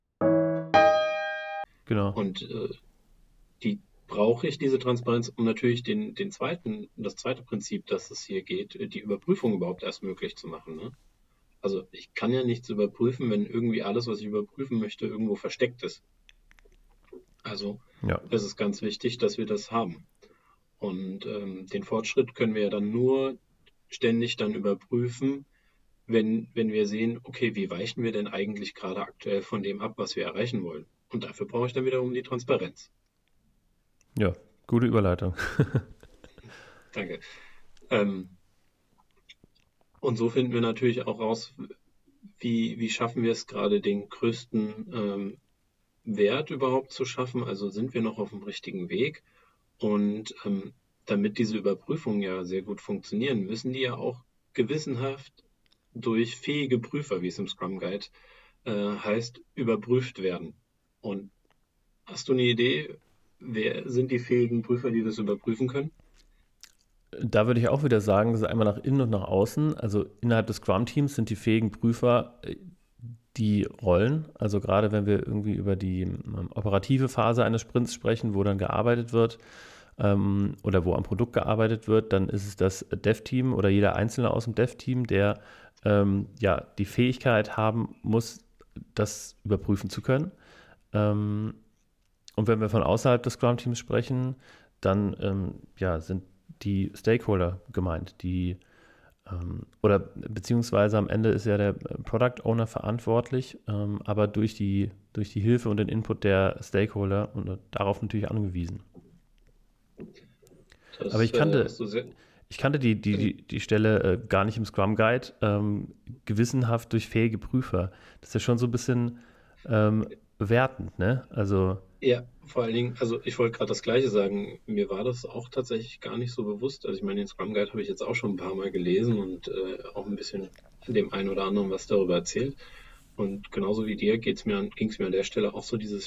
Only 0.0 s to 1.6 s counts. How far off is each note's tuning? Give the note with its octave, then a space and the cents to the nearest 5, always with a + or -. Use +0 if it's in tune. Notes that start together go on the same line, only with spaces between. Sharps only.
E3 -25 C#5 +0
D#5 +0 G5 +25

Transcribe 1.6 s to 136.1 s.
Genau. Und äh, die brauche ich diese Transparenz, um natürlich den, den zweiten, das zweite Prinzip, dass es hier geht, die Überprüfung überhaupt erst möglich zu machen. Ne? Also ich kann ja nichts überprüfen, wenn irgendwie alles, was ich überprüfen möchte, irgendwo versteckt ist. Also ja. es ist ganz wichtig, dass wir das haben. Und ähm, den Fortschritt können wir ja dann nur ständig dann überprüfen, wenn, wenn wir sehen, okay, wie weichen wir denn eigentlich gerade aktuell von dem ab, was wir erreichen wollen? Und dafür brauche ich dann wiederum die Transparenz. Ja, gute Überleitung. Danke. Ähm, und so finden wir natürlich auch raus, wie, wie schaffen wir es gerade, den größten ähm, Wert überhaupt zu schaffen? Also sind wir noch auf dem richtigen Weg? Und ähm, damit diese Überprüfungen ja sehr gut funktionieren, müssen die ja auch gewissenhaft durch fähige Prüfer, wie es im Scrum Guide äh, heißt, überprüft werden. Und hast du eine Idee, wer sind die fähigen Prüfer, die das überprüfen können? Da würde ich auch wieder sagen, das ist einmal nach innen und nach außen. Also innerhalb des Scrum-Teams sind die fähigen Prüfer äh, die Rollen. Also gerade wenn wir irgendwie über die ähm, operative Phase eines Sprints sprechen, wo dann gearbeitet wird, ähm, oder wo am Produkt gearbeitet wird, dann ist es das Dev-Team oder jeder Einzelne aus dem Dev-Team, der ähm, ja die Fähigkeit haben muss, das überprüfen zu können. Ähm, und wenn wir von außerhalb des Scrum-Teams sprechen, dann ähm, ja, sind die Stakeholder gemeint, die ähm, oder beziehungsweise am Ende ist ja der Product Owner verantwortlich, ähm, aber durch die, durch die Hilfe und den Input der Stakeholder und darauf natürlich angewiesen. Das, Aber ich kannte, äh, ich kannte die, die, die, die Stelle äh, gar nicht im Scrum Guide. Ähm, gewissenhaft durch fähige Prüfer. Das ist ja schon so ein bisschen ähm, wertend, ne? Also. Ja, vor allen Dingen, also ich wollte gerade das Gleiche sagen. Mir war das auch tatsächlich gar nicht so bewusst. Also ich meine, den Scrum Guide habe ich jetzt auch schon ein paar Mal gelesen und äh, auch ein bisschen dem einen oder anderen was darüber erzählt. Und genauso wie dir geht's mir, ging es mir an der Stelle auch so dieses